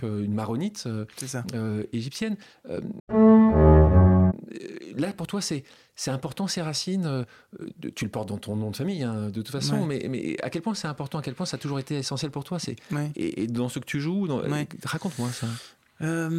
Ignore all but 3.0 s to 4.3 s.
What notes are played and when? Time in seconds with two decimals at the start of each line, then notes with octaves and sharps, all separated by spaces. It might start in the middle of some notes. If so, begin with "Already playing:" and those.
3.11 A3
3.54 D#2
3.90 F#2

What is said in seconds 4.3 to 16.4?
Là, pour toi, c'est important ces racines. tu le portes dans ton nom de famille, hein, de toute façon, mais, mais à quel point c'est important, à quel point ça a toujours été essentiel pour toi. C'est Ouais. et, et dans ce que tu joues, dans- raconte-moi ça.